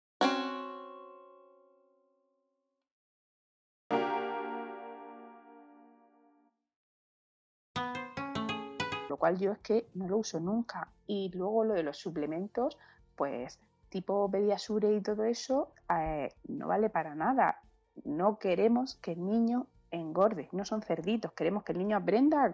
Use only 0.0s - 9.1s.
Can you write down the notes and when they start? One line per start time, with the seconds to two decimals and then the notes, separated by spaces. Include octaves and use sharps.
0.21 C4 C#4 F#4
3.91 A#3 D4 F#4 G4 A#4
7.76 B3
7.95 C5
8.17 C#4
8.35 A3
8.49 G#4
8.80 B4
8.92 G#4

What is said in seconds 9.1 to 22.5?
lo cual yo es que no lo uso nunca. Y luego lo de los suplementos, pues tipo Pediasure y todo eso, eh, no vale para nada. No queremos que el niño engorde, no son cerditos, queremos que el niño aprenda a